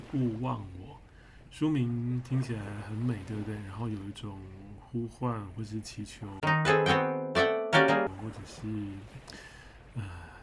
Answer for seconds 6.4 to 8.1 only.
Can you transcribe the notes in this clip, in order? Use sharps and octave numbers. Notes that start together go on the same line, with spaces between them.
D#3 D#4
C4 G#4 A4 B4
B3 C4 F#4 G#4 G5
A3 D5 E5 F#5 G5
A#3 C#4 F#4 G4 D5
G3 A#3 G#4